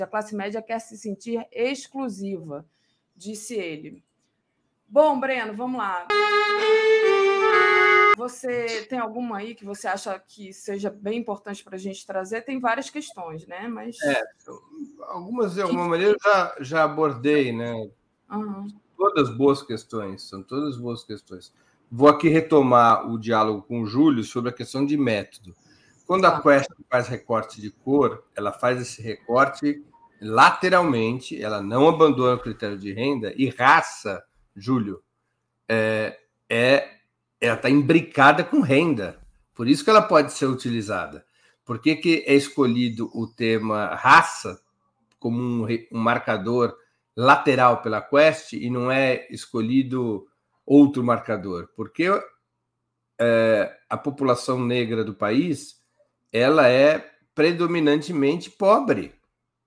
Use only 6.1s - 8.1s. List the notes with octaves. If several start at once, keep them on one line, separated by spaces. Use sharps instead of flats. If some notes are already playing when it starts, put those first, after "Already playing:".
Already playing: G#4
A4
G4
A4
F#4 G#4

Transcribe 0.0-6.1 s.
A classe média quer se sentir exclusiva, disse ele. Bom, Breno, vamos lá.